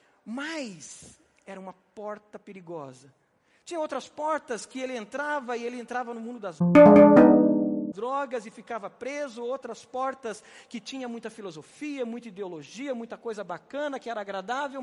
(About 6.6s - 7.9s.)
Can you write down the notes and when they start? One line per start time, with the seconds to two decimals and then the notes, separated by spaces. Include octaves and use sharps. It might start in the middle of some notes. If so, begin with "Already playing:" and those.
Already playing: F3
6.75 D4
6.86 G#3
6.96 D4
7.16 B3 D#4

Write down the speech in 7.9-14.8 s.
drogas e ficava preso, outras portas que tinha muita filosofia, muita ideologia, muita coisa bacana que era agradável,